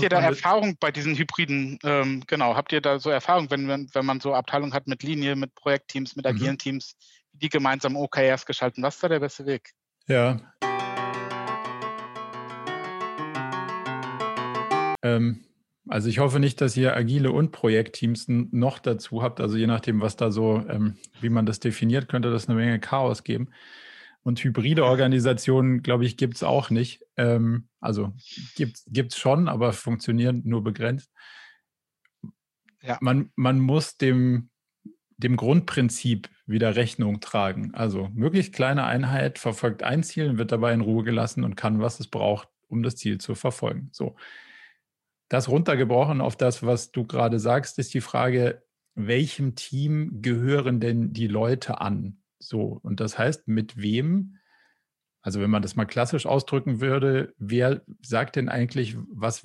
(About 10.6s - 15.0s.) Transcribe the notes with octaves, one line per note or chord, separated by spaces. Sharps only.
B2 G4
G3
B2
G3
B2
A3
B2
A3
B2
A3
B2
A3
D#3 F#4
F#3
A3
D#3
C3
F#3
A3
C3
B2
A3
B2
A3
D#3 G4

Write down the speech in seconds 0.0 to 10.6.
ihr da Erfahrung bei diesen Hybriden? Ähm, genau, habt ihr da so Erfahrung, wenn, wenn, wenn man so Abteilungen hat mit Linie, mit Projektteams, mit agilen mhm. Teams, die gemeinsam OKRs gestalten? Was ist da der beste Weg? Ja,